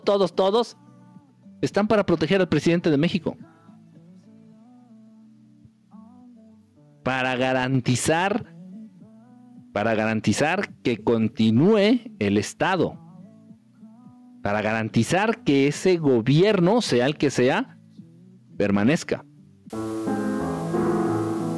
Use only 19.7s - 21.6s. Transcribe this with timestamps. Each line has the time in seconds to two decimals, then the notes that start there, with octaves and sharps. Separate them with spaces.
19.73 A2
20.07 G#3 C4
20.39 A1
20.73 A2 G#3 B3 F4
21.07 A2
21.40 E3 B3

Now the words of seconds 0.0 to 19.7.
todos, todos, están para proteger al presidente de México. para garantizar para garantizar que continúe el Estado, para garantizar que ese gobierno, sea el que sea, permanezca.